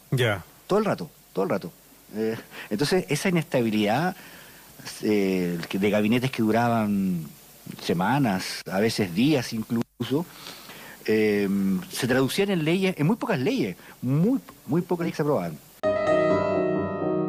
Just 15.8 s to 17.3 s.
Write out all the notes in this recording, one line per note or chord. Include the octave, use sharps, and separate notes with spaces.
G2 D#5
E5
D#3 F#3 D#5
E5
G2 E5
D#3 F#3
G2
D#3 F#3